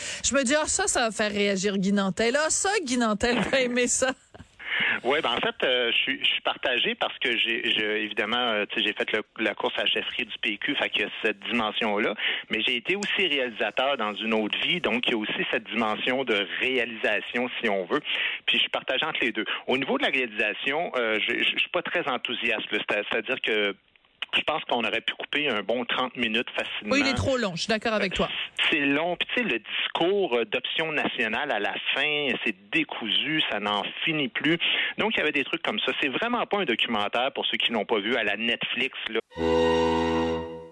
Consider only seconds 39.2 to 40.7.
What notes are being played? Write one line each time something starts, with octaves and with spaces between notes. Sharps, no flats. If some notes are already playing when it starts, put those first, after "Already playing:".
E2 B4 A#5